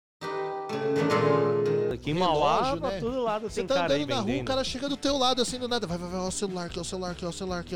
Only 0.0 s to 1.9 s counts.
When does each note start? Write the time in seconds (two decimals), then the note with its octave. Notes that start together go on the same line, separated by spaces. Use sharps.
0.21 D#4 G4 B4
0.69 C#3 A3
0.96 D#3 E3 A3 B3 D4
1.10 A#2 C#3 G#3 G#4 A4 F5
1.66 D#3